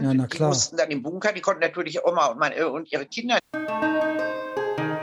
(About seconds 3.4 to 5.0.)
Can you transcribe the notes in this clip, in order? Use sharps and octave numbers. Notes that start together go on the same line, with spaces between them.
D#4
A3
D#4
D#4
C5
G#4
D#3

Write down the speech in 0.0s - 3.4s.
Ja, die mussten dann im Bunker, die konnten natürlich Oma und, meine, und ihre Kinder